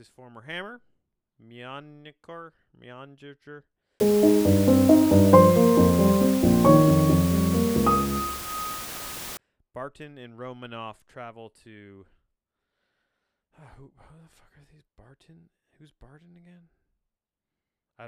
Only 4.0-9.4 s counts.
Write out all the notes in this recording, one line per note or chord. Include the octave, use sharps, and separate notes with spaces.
G#3
D#4
G2
C4
D#4
G2
F3 C5 C6
A#3
F2
G3
C4
A#1
D#3 C#5 C#6
F2
F2
G3
A#3
C#2
D#6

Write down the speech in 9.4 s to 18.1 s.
Barton and Romanoff travel to. Uh, who, who the fuck are these? Barton? Who's Barton again? I